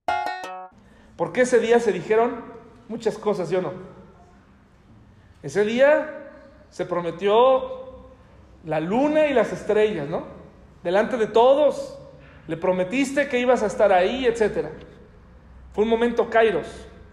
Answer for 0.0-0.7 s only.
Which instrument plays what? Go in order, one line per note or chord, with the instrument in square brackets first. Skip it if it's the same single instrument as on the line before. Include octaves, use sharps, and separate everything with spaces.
[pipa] F#4 [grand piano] F5 G#5
[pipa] F#4
F#3